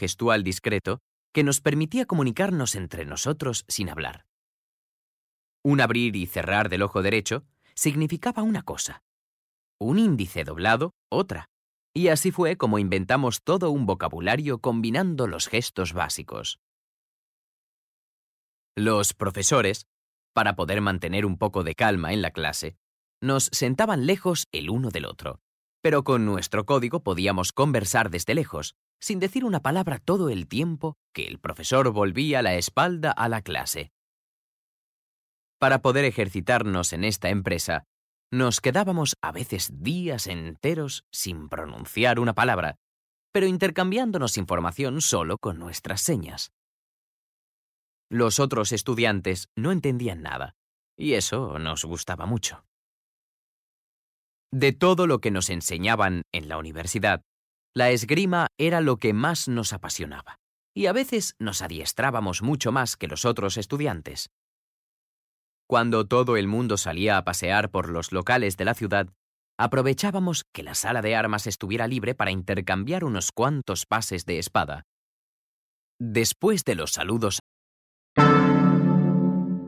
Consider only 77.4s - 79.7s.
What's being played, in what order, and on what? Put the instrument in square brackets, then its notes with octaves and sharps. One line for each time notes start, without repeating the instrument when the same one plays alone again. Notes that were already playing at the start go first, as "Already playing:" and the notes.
[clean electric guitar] F2 [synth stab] D3 A4 [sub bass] F#3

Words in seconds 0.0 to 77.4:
gestual discreto que nos permitía comunicarnos entre nosotros sin hablar. Un abrir y cerrar del ojo derecho significaba una cosa, un índice doblado otra, y así fue como inventamos todo un vocabulario combinando los gestos básicos. Los profesores, para poder mantener un poco de calma en la clase, nos sentaban lejos el uno del otro, pero con nuestro código podíamos conversar desde lejos, sin decir una palabra todo el tiempo que el profesor volvía la espalda a la clase. Para poder ejercitarnos en esta empresa, nos quedábamos a veces días enteros sin pronunciar una palabra, pero intercambiándonos información solo con nuestras señas. Los otros estudiantes no entendían nada, y eso nos gustaba mucho. De todo lo que nos enseñaban en la universidad, la esgrima era lo que más nos apasionaba, y a veces nos adiestrábamos mucho más que los otros estudiantes. Cuando todo el mundo salía a pasear por los locales de la ciudad, aprovechábamos que la sala de armas estuviera libre para intercambiar unos cuantos pases de espada. Después de los saludos